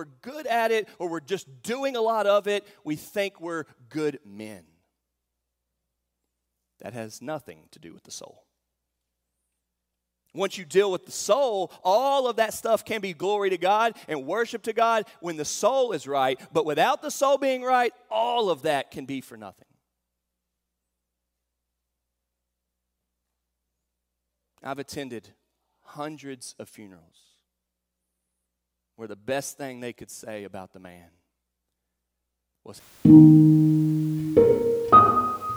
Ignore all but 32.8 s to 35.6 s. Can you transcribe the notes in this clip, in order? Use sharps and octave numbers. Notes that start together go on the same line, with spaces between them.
D#3
A#4
D#6